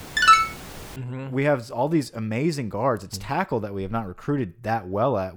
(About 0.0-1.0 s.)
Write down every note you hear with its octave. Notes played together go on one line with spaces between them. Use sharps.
A6
F#6
E6
C#7